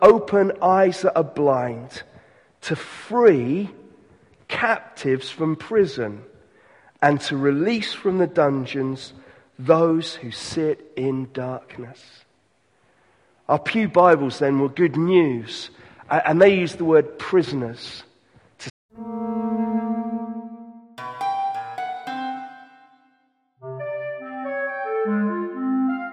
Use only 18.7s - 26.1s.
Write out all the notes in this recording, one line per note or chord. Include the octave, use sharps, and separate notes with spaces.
A3 A#3
B2
G5
A#2
F#5
C4
C3
D5
C4
C#5
G5
A4
G#3
F4
C4
F5